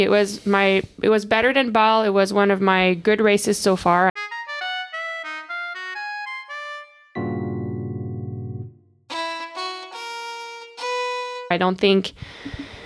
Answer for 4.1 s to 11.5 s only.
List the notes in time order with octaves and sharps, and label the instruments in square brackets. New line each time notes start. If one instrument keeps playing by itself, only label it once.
[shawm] G#4
A#5
D5
F#5
E5
D#4
F5
F#4
G#5
C6
D5
[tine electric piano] G2 A#2 C#3 F4 F#4 B6
[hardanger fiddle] E4
F#4
A#4
B4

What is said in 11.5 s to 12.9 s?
I don't think.